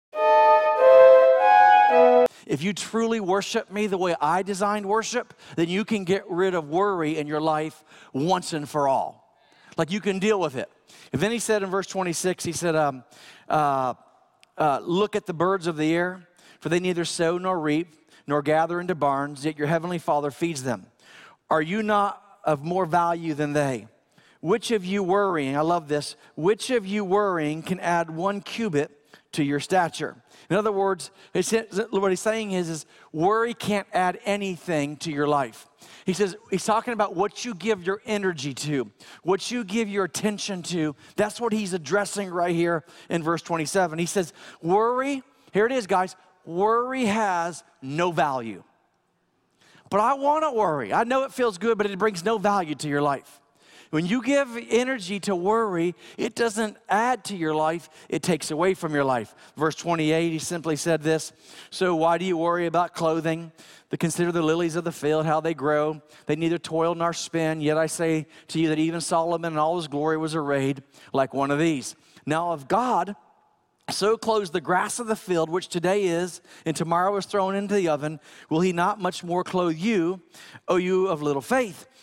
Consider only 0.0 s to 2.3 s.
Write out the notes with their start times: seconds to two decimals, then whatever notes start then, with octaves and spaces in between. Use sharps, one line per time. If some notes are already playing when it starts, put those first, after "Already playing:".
0.15 A4 D#5
0.78 C5 E5
1.38 F#5 G#5
1.92 B3 E5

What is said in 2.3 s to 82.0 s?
if you truly worship me the way I designed worship, then you can get rid of worry in your life once and for all. Like you can deal with it. And then he said in verse 26, he said, um, uh, uh, Look at the birds of the air, for they neither sow nor reap, nor gather into barns, yet your heavenly Father feeds them. Are you not of more value than they? Which of you worrying, I love this, which of you worrying can add one cubit to your stature? In other words, what he's saying is, is worry can't add anything to your life. He says, he's talking about what you give your energy to, what you give your attention to. That's what he's addressing right here in verse 27. He says, worry, here it is, guys, worry has no value. But I want to worry. I know it feels good, but it brings no value to your life. When you give energy to worry, it doesn't add to your life, it takes away from your life. Verse 28, he simply said this So why do you worry about clothing? Consider the lilies of the field, how they grow. They neither toil nor spin. Yet I say to you that even Solomon in all his glory was arrayed like one of these. Now, of God, so clothes the grass of the field, which today is, and tomorrow is thrown into the oven, will he not much more clothe you, O you of little faith?